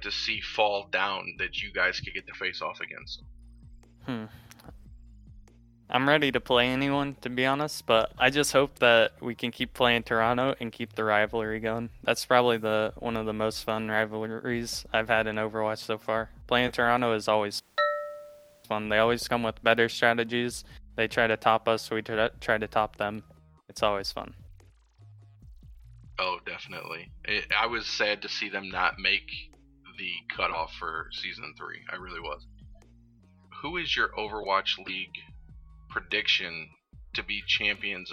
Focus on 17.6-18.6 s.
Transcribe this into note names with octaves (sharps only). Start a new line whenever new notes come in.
D5 E6 A#6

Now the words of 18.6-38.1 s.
fun. They always come with better strategies. They try to top us, we try to top them. It's always fun. Oh, definitely. It, I was sad to see them not make the cutoff for season three. I really was. who is your Overwatch League prediction to be champions